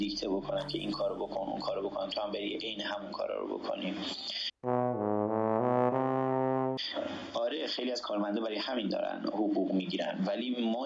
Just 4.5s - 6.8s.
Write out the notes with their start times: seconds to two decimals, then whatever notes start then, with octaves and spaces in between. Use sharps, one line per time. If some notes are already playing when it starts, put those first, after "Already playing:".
4.64 B2
4.96 G#2
5.28 A2
5.60 B2
5.92 C3